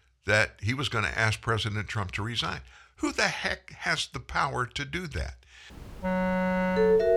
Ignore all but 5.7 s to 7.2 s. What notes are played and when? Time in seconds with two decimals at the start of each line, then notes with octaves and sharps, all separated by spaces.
6.04 F#3
6.77 A4
7.00 F#4 A#4 E5